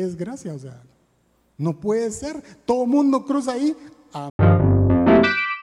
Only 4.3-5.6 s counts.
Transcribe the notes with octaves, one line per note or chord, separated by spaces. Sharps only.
G2 D#3 F3
G1 F2
F2
F2 C3 F#3 A3 A#3 E4
D6 F#6 G6 B6 D7 E7